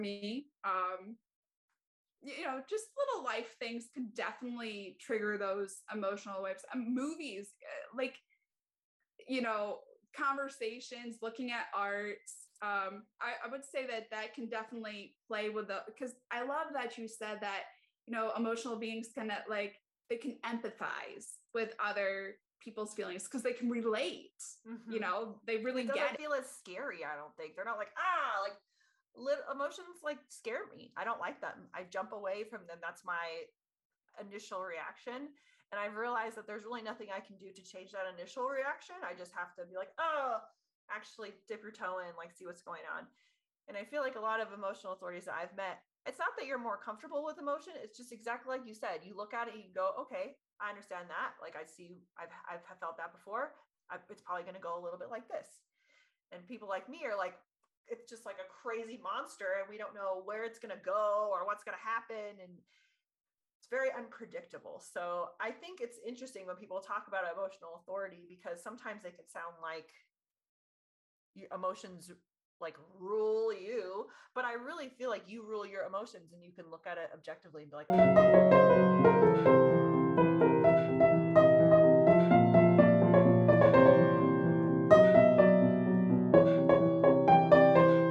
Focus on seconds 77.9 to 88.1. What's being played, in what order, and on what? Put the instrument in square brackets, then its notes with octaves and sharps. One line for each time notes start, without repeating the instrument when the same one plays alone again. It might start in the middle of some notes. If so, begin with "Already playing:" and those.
Already playing: [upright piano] F#3 F5
E5
C#3
D#5
F#3
C#5
C#3 C5
B4
F#3
C#3
A#4
E3 A4
C3 C5
E3
C3
E3 B4
C3 A#4
E3 E5
C3
E5
E3
C3 D#5
E3
D#5
C3
F3 E5
A#2 F5
F3 E5
A#2 D5
F3
C#5
A#2
E3 D5
C#5
C3 C5
C#5
E3
C3
E3
C3
F#3 D#5
B2 E5
F#3 D5
B2
F#3
B2
E3 C#5
C3
C#5
E3
C3 C#5
E3 G5
C3 D5
E3 C5